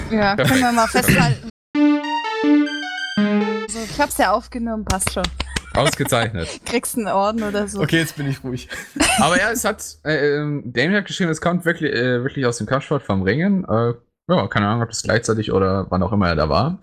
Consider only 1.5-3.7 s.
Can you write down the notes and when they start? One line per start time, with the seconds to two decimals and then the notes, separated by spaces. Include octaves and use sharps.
1.75 D4
2.03 A#5
2.24 A4
2.43 D4
2.66 G6
2.82 F#5
2.97 G6
3.17 G#3
3.41 A4